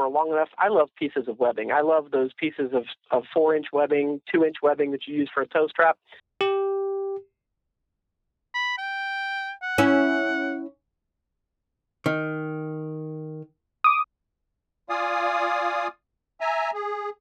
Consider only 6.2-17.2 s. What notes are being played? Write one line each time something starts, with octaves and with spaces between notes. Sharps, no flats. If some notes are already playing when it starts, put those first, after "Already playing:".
G4
B5
G5
F#5
C#4 E4
D#3
D6 D#6
F4 D5 F5 G#5 D#6
E5 G#5 A#5
G#4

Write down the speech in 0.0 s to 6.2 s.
a long enough, I love pieces of webbing. I love those pieces of, of four inch webbing, two inch webbing that you use for a toe strap